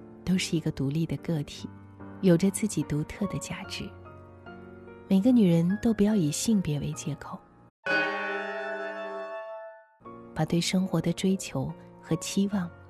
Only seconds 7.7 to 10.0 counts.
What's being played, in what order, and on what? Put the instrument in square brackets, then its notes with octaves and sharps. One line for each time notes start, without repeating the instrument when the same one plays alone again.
[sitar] G3 G#3 D#4 [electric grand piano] C#5 F#6 D#7 [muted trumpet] E5 [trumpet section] A5